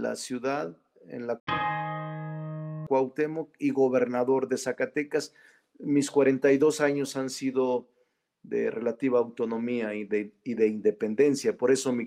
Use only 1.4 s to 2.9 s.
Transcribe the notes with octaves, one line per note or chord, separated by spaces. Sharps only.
D#3 C5 D#5 G#5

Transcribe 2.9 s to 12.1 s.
Cuauhtémoc y gobernador de Zacatecas. Mis 42 años han sido de relativa autonomía y de, y de independencia, por eso mi